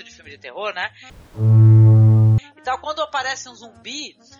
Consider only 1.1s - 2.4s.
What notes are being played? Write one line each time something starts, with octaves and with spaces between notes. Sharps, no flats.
A2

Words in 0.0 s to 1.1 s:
de filme de terror, né?